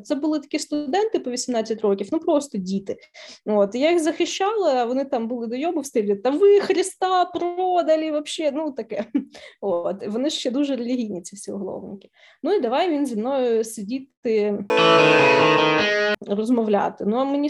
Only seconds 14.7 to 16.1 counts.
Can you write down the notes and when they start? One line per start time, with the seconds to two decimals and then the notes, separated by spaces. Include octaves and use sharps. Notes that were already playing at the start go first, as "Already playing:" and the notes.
Already playing: A3 C#4 E4 B4
14.79 E3
14.98 D#3
15.19 C#3
15.39 D#3
15.58 D#3
15.78 G#3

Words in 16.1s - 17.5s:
розмовляти. Ну а мені